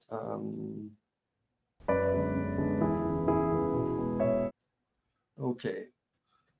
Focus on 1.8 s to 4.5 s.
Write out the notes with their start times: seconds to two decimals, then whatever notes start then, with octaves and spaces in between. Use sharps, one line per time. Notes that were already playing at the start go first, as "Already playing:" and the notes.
1.88 F#2 B4 D5
2.12 D3 G#3 B3
2.35 F#2
2.58 D3 G#3 B3
2.81 E2 E4 G#4
3.04 C#3 E3 B3
3.28 E2 E4 G#4
3.50 C#3 E3 B3
3.74 B2
3.97 G#3 B3
4.20 B2 C#5 E5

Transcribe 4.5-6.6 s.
okay,